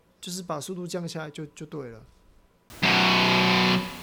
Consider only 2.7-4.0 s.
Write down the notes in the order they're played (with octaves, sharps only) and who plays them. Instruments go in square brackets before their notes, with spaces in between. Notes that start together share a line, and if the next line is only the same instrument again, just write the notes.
[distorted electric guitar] F#2 B2